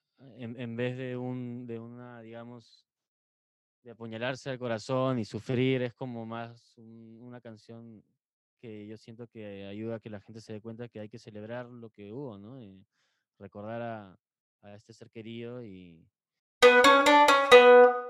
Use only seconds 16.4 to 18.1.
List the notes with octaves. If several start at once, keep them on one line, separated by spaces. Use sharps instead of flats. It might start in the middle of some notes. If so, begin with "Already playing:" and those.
B3
C#4
D4
C#4
B3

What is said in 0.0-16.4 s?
en, en vez de un de una, digamos, de apuñalarse al corazón y sufrir, es como más un- una canción que yo siento que ayuda a que la gente se dé cuenta que hay que celebrar lo que hubo, ¿no? Y recordar a, a este ser querido y